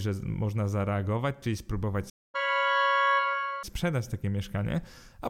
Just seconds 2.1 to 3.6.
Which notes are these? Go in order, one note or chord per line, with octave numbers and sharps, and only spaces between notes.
C#5 B5 C#6 F6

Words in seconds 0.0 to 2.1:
że można zareagować, czyli spróbować